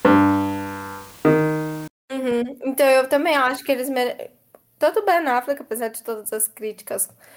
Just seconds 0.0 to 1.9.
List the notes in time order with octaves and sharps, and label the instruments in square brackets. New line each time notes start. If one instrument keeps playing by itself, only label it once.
[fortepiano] G2
D#3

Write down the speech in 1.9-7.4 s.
Uhum. Então eu também acho que eles merecem. Tanto Ben Affleck, apesar de todas as críticas